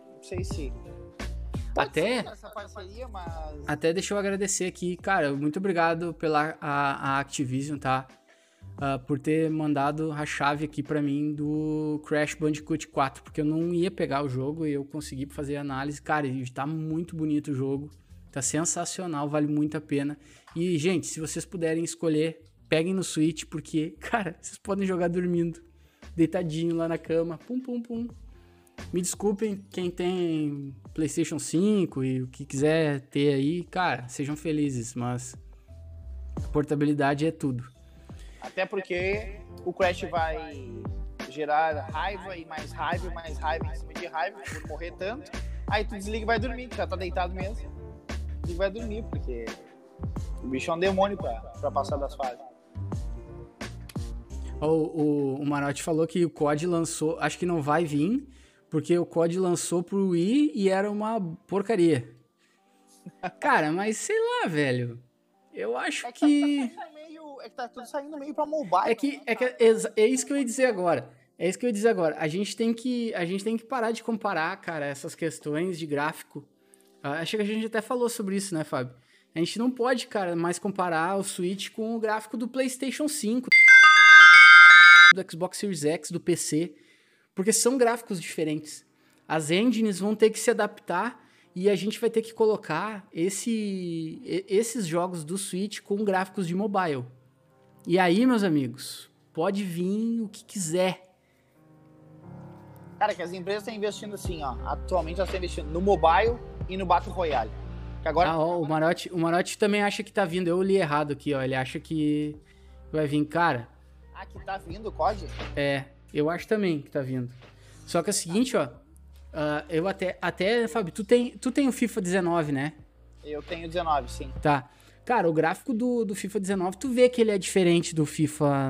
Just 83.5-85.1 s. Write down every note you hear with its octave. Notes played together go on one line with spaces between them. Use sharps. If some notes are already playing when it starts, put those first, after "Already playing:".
C7
G6
D#6
G#6
G6
F6
C#7
C7
A6
C#7
G6